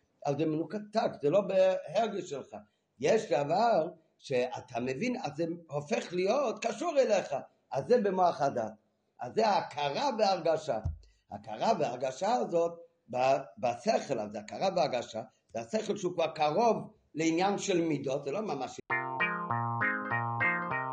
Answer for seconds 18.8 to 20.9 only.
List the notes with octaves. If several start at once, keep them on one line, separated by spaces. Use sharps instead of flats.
C3 F4 A#4
F3 G#3 A#4 D#5
A#2
G#3 C4 D#4
C5
A#2 A#4 D#5
F3 A#3 D#4 C5 F5
C5
C3 A#4 D#5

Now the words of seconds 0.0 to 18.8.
אז זה מנוקטק, זה לא בהרגש שלך. יש דבר שאתה מבין, אז זה הופך להיות קשור אליך, אז זה במוח הדת. אז זה ההכרה והרגשה. הכרה והרגשה הזאת בשכל, אז הכרה והרגשה, זה השכל שהוא כבר קרוב לעניין של מידות, זה לא ממש